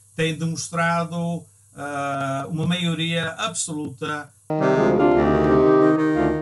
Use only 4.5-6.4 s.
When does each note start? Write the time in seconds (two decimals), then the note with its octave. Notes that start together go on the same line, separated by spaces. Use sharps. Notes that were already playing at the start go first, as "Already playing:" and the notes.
Already playing: D#3
4.59 C3 G3
4.76 D2 F3 G#3
4.94 C3
5.00 D4 F4
5.12 D2
5.22 D#4 G4
5.29 D#3
5.46 C3
5.64 D#3
5.81 D#3
5.97 D#3
6.15 D2 D4 F4